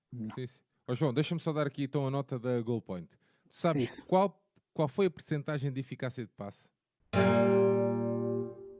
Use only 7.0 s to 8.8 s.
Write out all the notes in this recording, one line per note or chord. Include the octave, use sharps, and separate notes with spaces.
A#2 G3 A#3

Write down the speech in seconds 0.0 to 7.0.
Sim, sim. Ó João, deixa-me só dar aqui então a nota da goal point. Tu sabes Isso. qual, qual foi a percentagem de eficácia de passe?